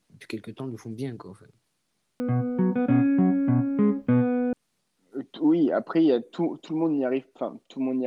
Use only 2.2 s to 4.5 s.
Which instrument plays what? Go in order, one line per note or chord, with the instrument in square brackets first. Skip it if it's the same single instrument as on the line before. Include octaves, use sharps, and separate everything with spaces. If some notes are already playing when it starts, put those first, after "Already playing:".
Already playing: [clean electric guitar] B3
B2
F#3
B3
B2 C#4
F#3
B2
G#3
B2 B3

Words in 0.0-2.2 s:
depuis quelques temps, ils le font bien. Quoi,